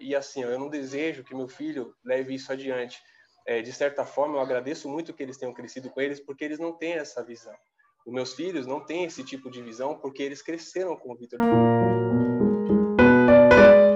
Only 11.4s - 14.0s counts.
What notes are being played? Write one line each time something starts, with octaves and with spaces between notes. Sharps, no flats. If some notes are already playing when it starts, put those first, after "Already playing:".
Already playing: A#3 A#4
A#2
F#3
B2
G#3
G#3
B2 B4
B2 D5
B4
G#3 D5